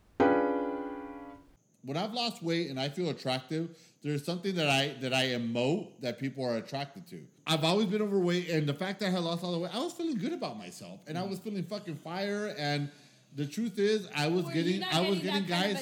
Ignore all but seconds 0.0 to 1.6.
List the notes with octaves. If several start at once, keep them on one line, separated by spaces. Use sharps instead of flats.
C#4 D4 F4 G#4 B4 G5